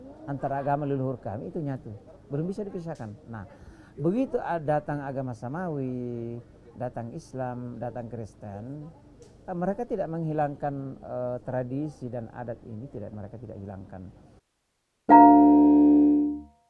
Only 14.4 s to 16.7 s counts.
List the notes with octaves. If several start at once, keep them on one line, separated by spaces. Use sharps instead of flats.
D2 B4 F5 A#5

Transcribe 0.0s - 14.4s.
Antara agama leluhur kami itu nyatu. Belum bisa dipisahkan. Nah, begitu datang agama Samawi, datang Islam, datang Kristen, uh, mereka tidak menghilangkan uh, tradisi dan adat ini, tidak mereka tidak hilangkan.